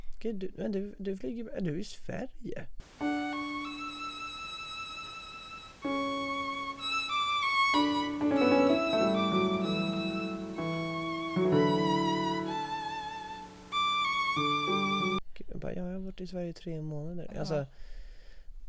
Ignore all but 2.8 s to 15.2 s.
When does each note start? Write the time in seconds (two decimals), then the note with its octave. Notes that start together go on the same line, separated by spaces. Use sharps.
3.01 D4 F#5
3.33 C#6
3.64 E6
5.84 C#4 C#6
6.80 E6
7.12 D6
7.43 C#6
7.74 D4 B5
8.21 D4
8.31 C#4
8.37 B3 E6
8.51 C#4
8.69 E4 E6
8.93 A3
9.01 G3
9.16 D6
9.31 F#3
9.64 E3 E6
9.95 E6
10.58 E3 C#6
11.36 F#3
11.45 E3
11.52 D3 B5
12.47 A5
13.73 D6
14.05 C#6
14.36 D3 D6
14.68 G3
15.00 F#3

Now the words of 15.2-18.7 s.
Gud, Jag bara, ja, jag har varit i Sverige i tre månader. Ja. Alltså,